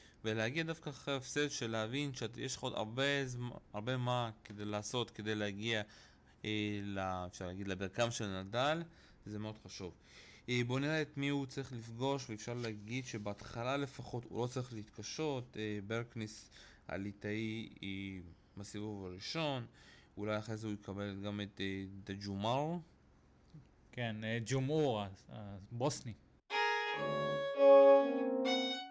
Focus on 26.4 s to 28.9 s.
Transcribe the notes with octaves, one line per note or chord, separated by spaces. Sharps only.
G#4 A#4
G#1 D2 C#5
C#4 G#4 C#5
A#3 C4
F#5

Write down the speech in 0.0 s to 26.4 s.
ולהגיע דווקא אחרי הפסד של להבין שיש לך עוד הרבה, זמן, הרבה מה כדי לעשות כדי להגיע, אה, אפשר להגיד, לברכם של נדל, זה מאוד חשוב. אה, בואו נראה את מי הוא צריך לפגוש, ואפשר להגיד שבהתחלה לפחות הוא לא צריך להתקשות. אה, ברקניס הליטאי היא בסיבוב הראשון, אולי אחרי זה הוא יקבל גם את אה, דג'ומר. כן, ג'ומור, הבוסני.